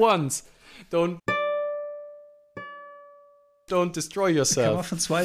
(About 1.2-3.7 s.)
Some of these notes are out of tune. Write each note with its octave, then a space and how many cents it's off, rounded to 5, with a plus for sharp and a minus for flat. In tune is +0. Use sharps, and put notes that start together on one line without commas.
D5 +0
D5 -35